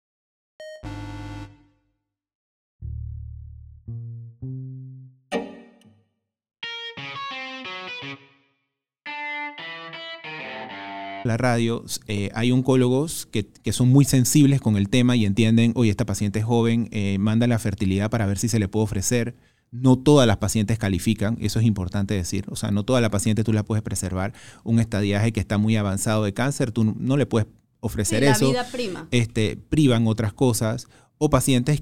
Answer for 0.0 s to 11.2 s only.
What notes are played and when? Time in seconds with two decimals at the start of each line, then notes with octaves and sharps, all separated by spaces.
0.60 D#5
0.83 G1 G#2 D4
2.82 D1
3.88 A#2
4.42 C3
5.32 G3 A#3 C#4 D5 D#5 F#5
6.64 A#4
6.98 C#3
7.16 C#5
7.31 C4
7.66 F#3
7.88 B4
8.03 C#3
9.07 D4
9.59 E3
9.94 E4
10.25 D#3
10.40 A2 C3
10.70 G2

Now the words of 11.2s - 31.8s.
la radio. eh, hay oncólogos que, que son muy sensibles con el tema y entienden, oye, esta paciente es joven, eh, manda la fertilidad para ver si se le puede ofrecer. No todas las pacientes califican, eso es importante decir. O sea, no toda la paciente tú la puedes preservar. Un estadiaje que está muy avanzado de cáncer, tú no- le puedes Sí, ofrecer la eso vida prima. este, privan otras cosas, o pacientes